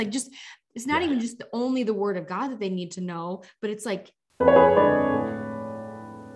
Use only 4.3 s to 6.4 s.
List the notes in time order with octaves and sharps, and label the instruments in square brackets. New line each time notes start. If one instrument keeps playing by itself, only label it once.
[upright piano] F2 B4
C#5
G#4 B4
D3 G#3 B4 D5
A2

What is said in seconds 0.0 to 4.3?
Like, just it's not yeah. even just the, only the word of God that they need to know, but it's like